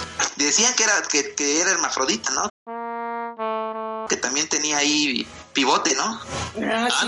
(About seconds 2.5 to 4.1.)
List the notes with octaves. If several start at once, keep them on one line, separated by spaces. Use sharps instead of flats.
A#3
A3
A3